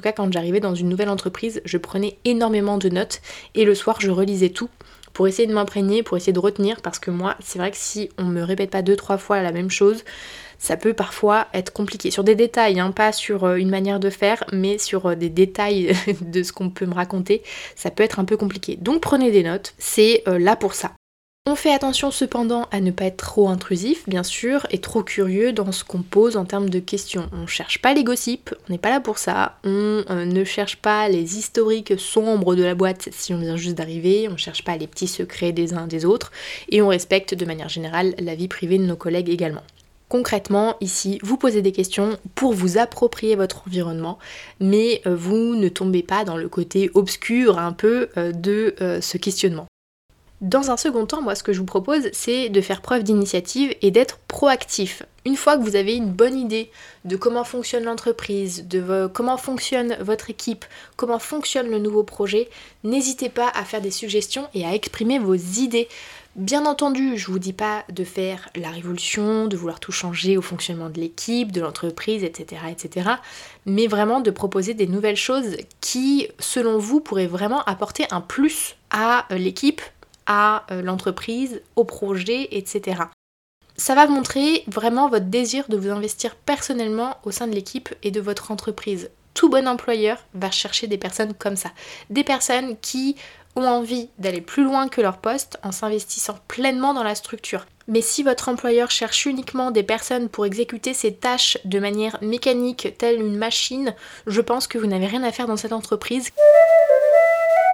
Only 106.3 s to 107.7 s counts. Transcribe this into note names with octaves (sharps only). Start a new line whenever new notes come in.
D5
E5
E5
D5
C5
D5
E5
E5
F#5